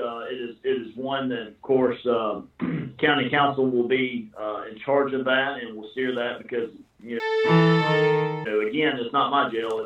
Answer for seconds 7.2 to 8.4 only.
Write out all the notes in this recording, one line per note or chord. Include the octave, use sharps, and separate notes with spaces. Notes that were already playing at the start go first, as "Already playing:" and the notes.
Already playing: A4
E3
D#3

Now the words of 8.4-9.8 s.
know, again, it's not my jail.